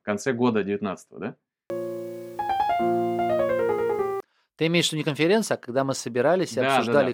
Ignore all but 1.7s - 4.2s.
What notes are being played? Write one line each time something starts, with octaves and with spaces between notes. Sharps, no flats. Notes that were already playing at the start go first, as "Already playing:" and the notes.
Already playing: A#2 F3 C#5
G#5
G5
G#5
F5
A#2 F3
F5
D#5
C#5
C5
A#4
G#4
A#4
G#4
G4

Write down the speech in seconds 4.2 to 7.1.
Ты имеешь в виду не конференция, а когда мы собирались и да, обсуждали, да, да,